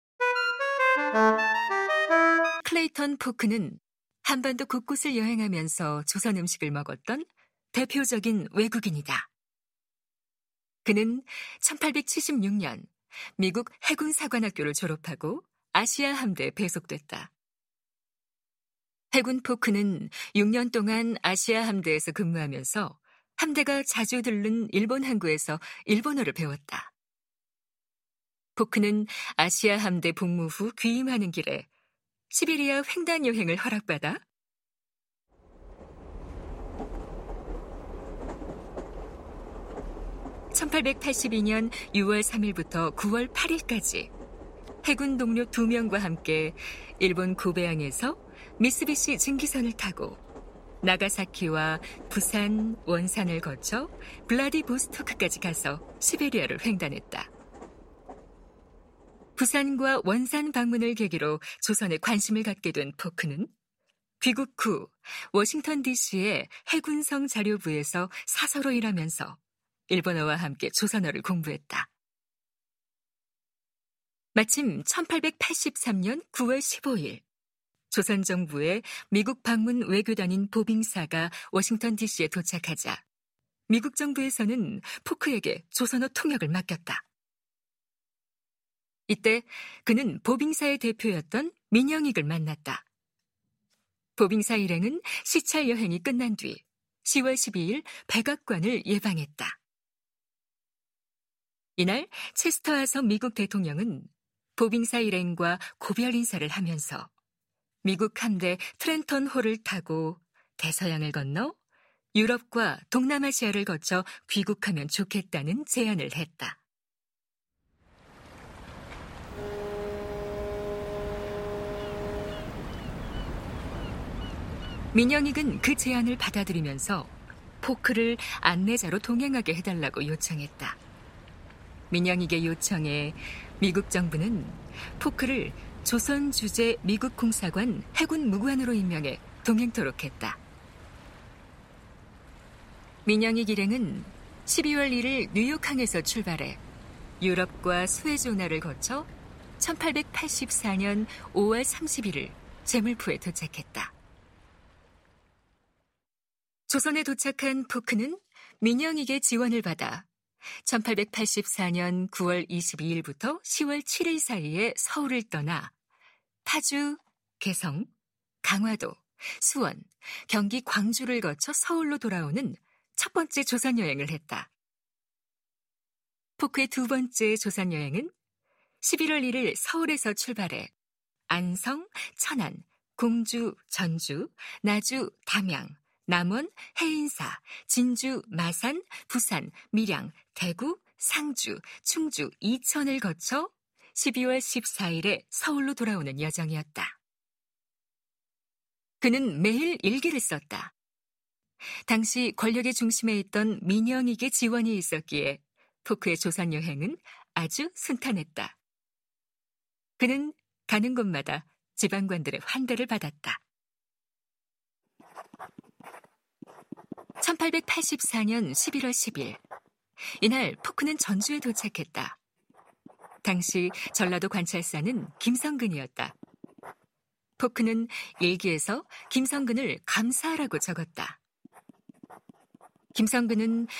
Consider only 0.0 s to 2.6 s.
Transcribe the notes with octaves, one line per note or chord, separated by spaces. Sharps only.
B4
F6
C#5
C5
D4
A3
A5
A#5
G4
D#5
E4
D#6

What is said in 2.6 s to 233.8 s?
클레이턴 포크는 한반도 곳곳을 여행하면서 조선 음식을 먹었던 대표적인 외국인이다. 그는 1876년 미국 해군사관학교를 졸업하고 아시아 함대에 배속됐다. 해군 포크는 6년 동안 아시아 함대에서 근무하면서 함대가 자주 들른 일본 항구에서 일본어를 배웠다. 포크는 아시아 함대 복무 후 귀임하는 길에 시베리아 횡단 여행을 허락받아 1882년 6월 3일부터 9월 8일까지 해군 동료 2명과 함께 일본 고베항에서 미쓰비시 증기선을 타고 나가사키와 부산, 원산을 거쳐 블라디보스토크까지 가서 시베리아를 횡단했다. 부산과 원산 방문을 계기로 조선에 관심을 갖게 된 포크는 귀국 후 워싱턴 DC의 해군성 자료부에서 사서로 일하면서 일본어와 함께 조선어를 공부했다. 마침 1883년 9월 15일 조선 정부의 미국 방문 외교단인 보빙사가 워싱턴 DC에 도착하자 미국 정부에서는 포크에게 조선어 통역을 맡겼다. 이때 그는 보빙사의 대표였던 민영익을 만났다. 보빙사 일행은 시찰 여행이 끝난 뒤 10월 12일 백악관을 예방했다. 이날 체스터 하서 미국 대통령은 보빙사 일행과 고별 인사를 하면서 미국 함대 트렌턴 호를 타고 대서양을 건너 유럽과 동남아시아를 거쳐 귀국하면 좋겠다는 제안을 했다. 민영익은 그 제안을 받아들이면서 포크를 안내자로 동행하게 해달라고 요청했다. 민영익의 요청에 미국 정부는 포크를 조선 주재 미국 공사관 해군 무관으로 임명해 동행토록 했다. 민영익 일행은 12월 1일 뉴욕항에서 출발해 유럽과 스웨조나를 거쳐 1884년 5월 31일 제물포에 도착했다. 조선에 도착한 포크는 민영익의 지원을 받아 1884년 9월 22일부터 10월 7일 사이에 서울을 떠나 파주, 개성, 강화도, 수원, 경기 광주를 거쳐 서울로 돌아오는 첫 번째 조선 여행을 했다. 포크의 두 번째 조선 여행은 11월 1일 서울에서 출발해 안성, 천안, 공주, 전주, 나주, 담양, 남원, 해인사, 진주, 마산, 부산, 밀양, 대구, 상주, 충주, 이천을 거쳐 12월 14일에 서울로 돌아오는 여정이었다. 그는 매일 일기를 썼다. 당시 권력의 중심에 있던 민영익의 지원이 있었기에 포크의 조선 여행은 아주 순탄했다. 그는 가는 곳마다 지방관들의 환대를 받았다. 1884년 11월 10일. 이날 포크는 전주에 도착했다. 당시 전라도 관찰사는 김성근이었다. 포크는 일기에서 김성근을 감사하라고 적었다. 김성근은